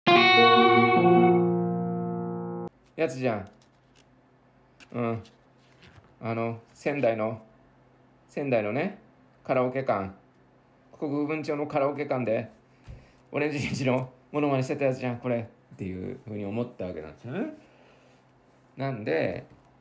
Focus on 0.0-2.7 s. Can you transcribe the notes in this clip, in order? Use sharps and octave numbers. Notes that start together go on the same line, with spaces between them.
F4
A#2 F#4
A#3
A#2
A#2
F3
A#2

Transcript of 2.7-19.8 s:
やつじゃん。うん。あの仙台の仙台のねカラオケ館。国分町のカラオケ館でオレンジレンジのモノマネしてたやつじゃんこれ。っていうふうに思ったわけなんですよね。なんで